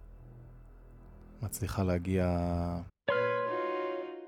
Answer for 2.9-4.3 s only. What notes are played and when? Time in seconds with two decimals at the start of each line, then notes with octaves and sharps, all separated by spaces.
3.09 A#2 B4 C#5 C6 F6
3.46 D#4 F4 F#4